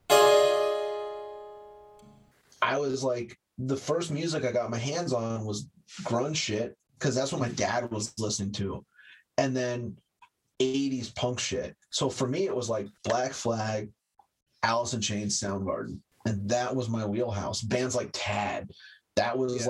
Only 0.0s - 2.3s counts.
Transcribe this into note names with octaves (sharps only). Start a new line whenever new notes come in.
F4 G#4 D5 D#5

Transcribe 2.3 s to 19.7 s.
I was like, the first music I got my hands on was grunge shit because that's what my dad was listening to. And then 80s punk shit. So for me, it was like Black Flag, Alice in Chains, Soundgarden. and that was my wheelhouse. Bands like Tad, that was Yeah.